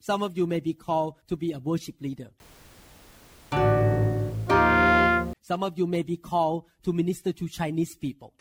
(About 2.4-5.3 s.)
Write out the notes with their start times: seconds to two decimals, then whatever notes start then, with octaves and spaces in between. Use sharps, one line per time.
3.52 A1 G#2 D3 F#4
4.49 D#2 F3 D#4 F4 G4 D#5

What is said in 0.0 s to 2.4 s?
Some of you may be called to be a worship leader.